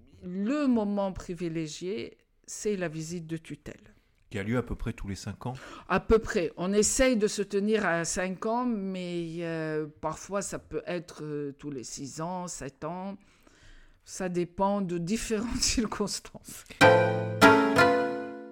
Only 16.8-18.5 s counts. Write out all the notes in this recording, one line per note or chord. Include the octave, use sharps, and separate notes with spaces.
A2 F3 B4 G5
A3 C#4 E4 G#4 A#4
B3 F4 B4